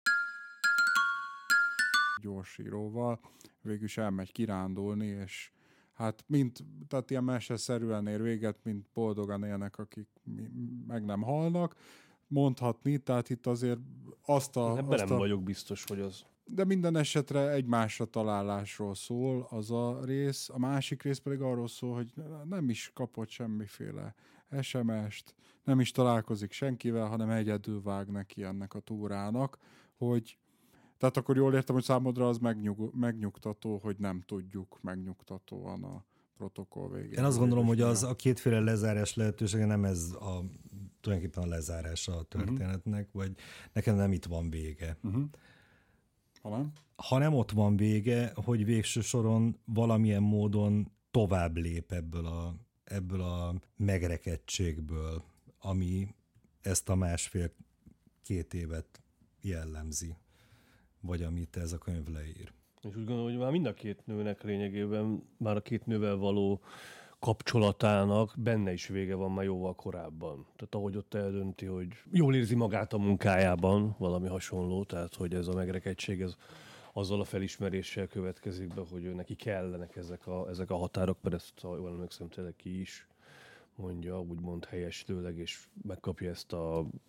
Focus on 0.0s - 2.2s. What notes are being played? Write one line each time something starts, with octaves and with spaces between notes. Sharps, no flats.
F6 G#6
F6 G#6
F6
F#6
C#6 F6
F6 G#6
F#6 A6
D6 F#6